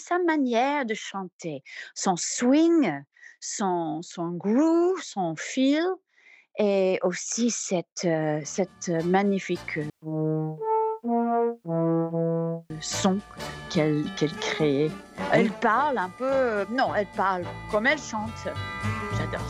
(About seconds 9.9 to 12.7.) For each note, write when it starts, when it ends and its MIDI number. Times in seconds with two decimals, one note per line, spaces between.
10.04 10.52 51
10.61 10.91 69
11.05 11.47 58
11.67 12.04 52
12.11 12.54 52